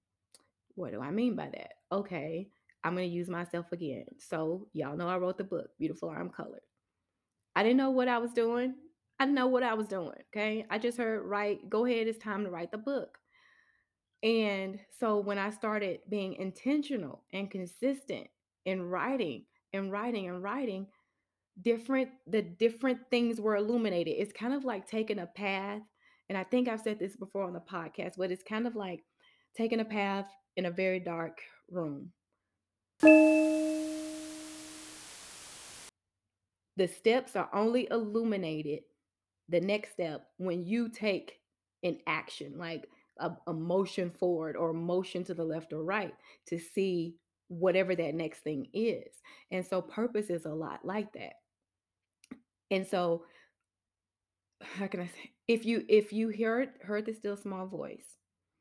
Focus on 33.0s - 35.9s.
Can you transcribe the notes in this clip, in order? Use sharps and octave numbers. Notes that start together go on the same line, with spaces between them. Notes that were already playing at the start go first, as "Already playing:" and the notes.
D#4 D#5 E7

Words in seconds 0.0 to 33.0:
What do i mean by that? Okay i'm going to use myself again. So y'all know i wrote the book beautiful i'm colored. I didn't know what i was doing. I didn't know what i was doing okay? I just heard right go ahead it's time to write the book. And so when I started being intentional and consistent in writing and writing and writing, different the different things were illuminated. It's kind of like taking a path, and I think I've said this before on the podcast, but it's kind of like taking a path in a very dark room.